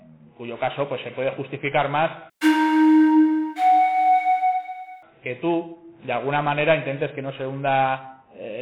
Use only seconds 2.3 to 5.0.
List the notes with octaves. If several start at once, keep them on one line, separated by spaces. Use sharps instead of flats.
D#4
F#5